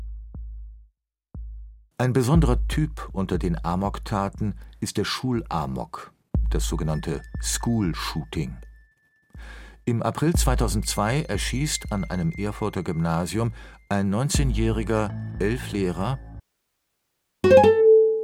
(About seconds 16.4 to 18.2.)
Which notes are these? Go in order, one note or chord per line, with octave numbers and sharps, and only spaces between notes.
F#4
C5
G#5
A4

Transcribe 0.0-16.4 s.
Ein besonderer Typ unter den Amok-Taten ist der Schulamok, das sogenannte School Shooting. Im April 2002 erschießt an einem Erfurter Gymnasium ein 19-jähriger elf Lehrer,